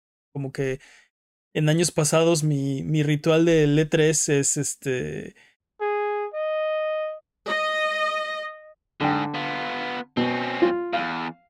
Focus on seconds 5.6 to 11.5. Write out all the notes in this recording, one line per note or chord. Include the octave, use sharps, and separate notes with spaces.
G#4
D#5
D#5
G#2 D3 G5
B3 F4
B2 C4 C#4
F4
E2 F5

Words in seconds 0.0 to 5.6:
como que en años pasados mi, mi ritual de E3 es este